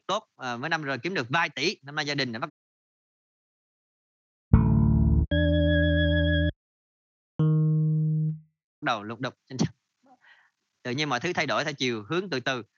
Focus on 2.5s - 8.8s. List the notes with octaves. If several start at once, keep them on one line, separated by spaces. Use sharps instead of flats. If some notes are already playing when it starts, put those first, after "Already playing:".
D1 A1 A3
E2 D4 G#6
D#3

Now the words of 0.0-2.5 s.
tốt à, mấy năm rồi kiếm được vài tỷ năm nay gia đình đã bắt